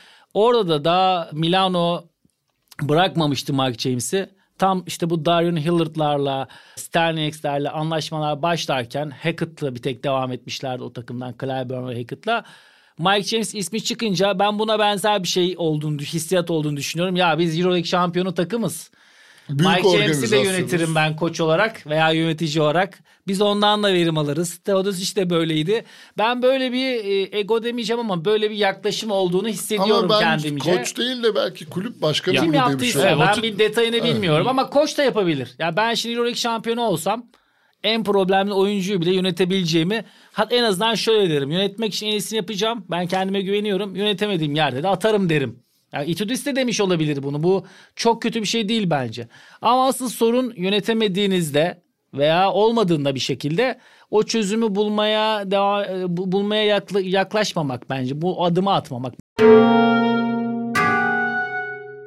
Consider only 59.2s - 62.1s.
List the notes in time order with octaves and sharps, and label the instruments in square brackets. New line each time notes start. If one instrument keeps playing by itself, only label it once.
[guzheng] C3 [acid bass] A#3 [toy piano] A4 C5 [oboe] A#4
[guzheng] G4 G#4 [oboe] F#5